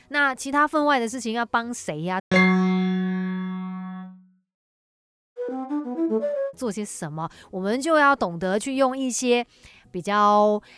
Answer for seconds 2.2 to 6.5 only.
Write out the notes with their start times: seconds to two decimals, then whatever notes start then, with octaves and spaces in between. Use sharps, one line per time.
2.31 F#3 C#5 C7
5.37 B4
5.50 C4
5.69 D4
5.84 B3
5.96 E4
6.09 A3
6.21 D5
6.35 C#5